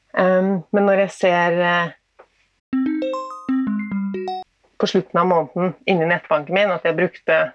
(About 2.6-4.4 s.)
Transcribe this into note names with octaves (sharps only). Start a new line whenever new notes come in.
C4
D#4
C5
C6
D#6
C4
G#3
C7
G3
F#4
F#5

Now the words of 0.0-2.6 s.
Um, men når jeg ser uh,